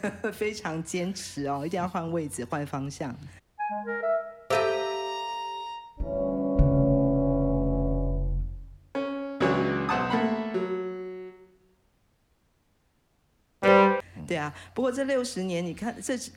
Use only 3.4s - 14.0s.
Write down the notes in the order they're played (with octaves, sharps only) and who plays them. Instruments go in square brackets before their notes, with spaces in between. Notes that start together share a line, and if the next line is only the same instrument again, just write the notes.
[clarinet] G#5
G#3
A#4
E5
[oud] G4 A4 B4 [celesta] C5 F5 D#7 [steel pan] E5 [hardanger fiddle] A#5
[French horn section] D2 E3 C#4 [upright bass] G3
[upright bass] F1 C#3
[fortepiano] C#4
C#2 E3 F#3 D4 C#5
B1 C5 F#5 A5 D#6
A3 A#3 F#5 B5
F#3
[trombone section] G3 [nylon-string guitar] B4 C5